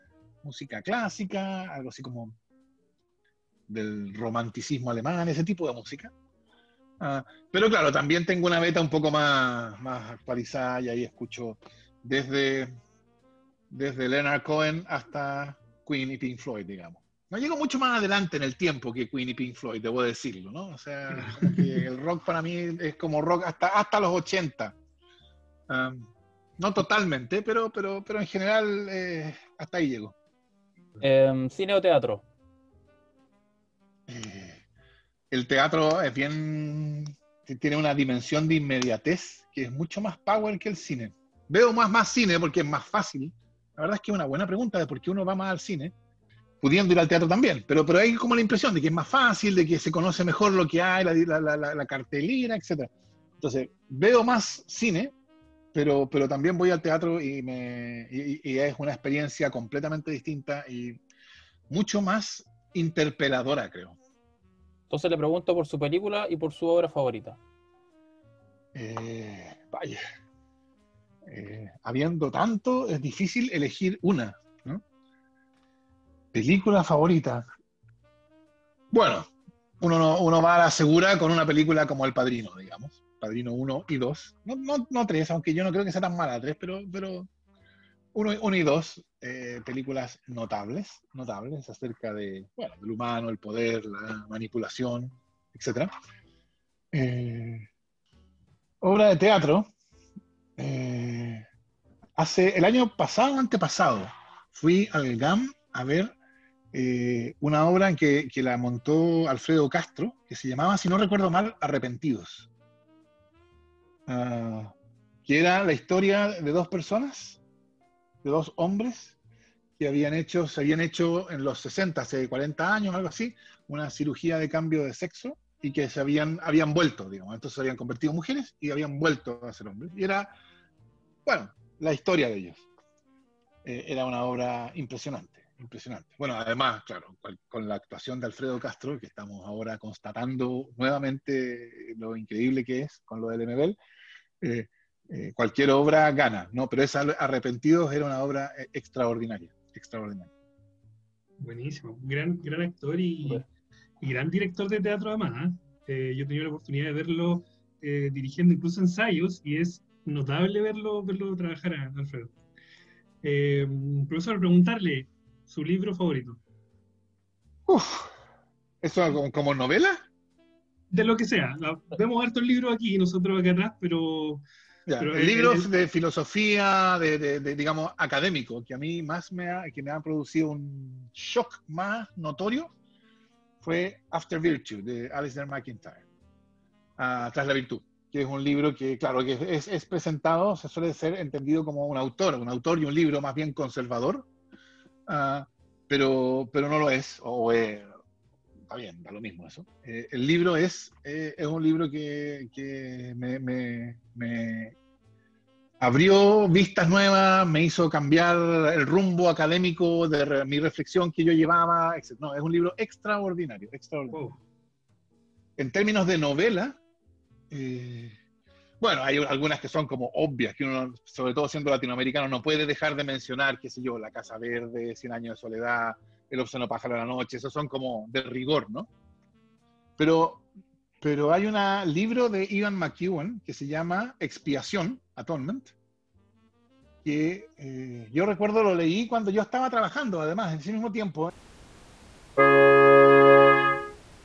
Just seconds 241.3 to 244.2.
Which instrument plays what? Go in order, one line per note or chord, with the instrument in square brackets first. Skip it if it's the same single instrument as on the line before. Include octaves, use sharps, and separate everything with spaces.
[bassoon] C#3 [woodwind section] C#4 F4 G#4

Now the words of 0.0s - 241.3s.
música clásica, algo así como del romanticismo alemán, ese tipo de música. Ah, pero claro, también tengo una beta un poco más, más actualizada y ahí escucho desde, desde Leonard Cohen hasta Queen y Pink Floyd, digamos. No llego mucho más adelante en el tiempo que Queen y Pink Floyd, debo decirlo, ¿no? O sea, el rock para mí es como rock hasta, hasta los 80. no totalmente, pero, pero, pero en general eh, hasta ahí llego. Em, ¿Cine o teatro? Eh, el teatro es bien. tiene una dimensión de inmediatez que es mucho más power que el cine. Veo más, más cine porque es más fácil. La verdad es que es una buena pregunta de por qué uno va más al cine pudiendo ir al teatro también, pero, pero hay como la impresión de que es más fácil, de que se conoce mejor lo que hay, la, la, la, cartelera, etc. Entonces, veo más cine, pero, pero también voy al teatro y, me, y, es una experiencia completamente distinta y mucho más interpeladora, creo. Entonces le pregunto por su película y por su obra favorita. Eh, vaya. Eh, habiendo tanto, es difícil elegir una. Película favorita. Bueno, uno, uno va a la segura con una película como El Padrino, digamos. Padrino 1 y 2. No, no, no 3, aunque yo no creo que sea tan mala 3, pero, pero 1 y 2, eh, películas notables, notables acerca de, bueno, del humano, el poder, la manipulación, etc. Eh, obra de teatro. eh, hace el año pasado, antepasado, fui al GAM a ver eh, una obra en que, la montó Alfredo Castro, que se llamaba, si no recuerdo mal, Arrepentidos. Ah, que era la historia de dos personas, de dos hombres, que habían hecho, se habían hecho en los 60, hace 40 años, algo así, una cirugía de cambio de sexo y que se habían, habían vuelto, digamos, entonces se habían convertido en mujeres y habían vuelto a ser hombres. Y era, bueno, la historia de ellos. Eh, era una obra impresionante, impresionante. Bueno, además, claro, con la actuación de Alfredo Castro, que estamos ahora constatando nuevamente lo increíble que es con lo del MBL, eh, eh, cualquier obra gana, ¿no? Pero esa Arrepentidos era una obra eh, extraordinaria, extraordinaria. Buenísimo. Gran, gran actor y, Bueno. y gran director de teatro además. ¿eh? Eh, yo he tenido la oportunidad de verlo eh, dirigiendo incluso ensayos y es notable verlo, verlo trabajar a Alfredo. Profesor, preguntarle su libro favorito. Uf, ¿eso como, como novela? De lo que sea. La- vemos hartos libros aquí, nosotros acá atrás, pero Ya, Pero el el- libro el- de filosofía, de, de- de, digamos, académico, que a mí más me ha, que me ha producido un shock más notorio, fue After Virtue, de Alistair McIntyre, ah, Tras la Virtud, que es un libro que, claro, que es, es presentado, se suele ser entendido como un autor, un autor y un libro más bien conservador, ah, pero, pero no lo es, o es, está bien, da lo mismo eso. Eh, el libro es, eh, es un libro que, que me, me- me abrió vistas nuevas, me hizo cambiar el rumbo académico de re- mi reflexión que yo llevaba, etc. No, es un libro extraordinario, extraordinario. En términos de novela, eh, bueno, hay algunas que son como obvias, que uno, sobre todo siendo latinoamericano, no puede dejar de mencionar, qué sé yo, La Casa Verde, Cien Años de Soledad, El Obsceno Pájaro de la Noche, esos son como de rigor, ¿no? Pero, pero hay un libro de Ivan McEwan que se llama Expiación, Atonement, que eh, yo recuerdo lo leí cuando yo estaba trabajando, además, en ese mismo tiempo,